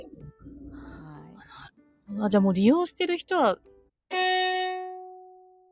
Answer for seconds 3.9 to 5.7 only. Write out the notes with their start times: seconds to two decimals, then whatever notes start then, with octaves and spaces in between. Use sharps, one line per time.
4.11 F#4